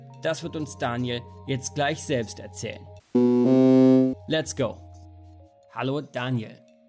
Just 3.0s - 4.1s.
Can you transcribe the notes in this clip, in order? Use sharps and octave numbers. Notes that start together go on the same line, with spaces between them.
B2
C3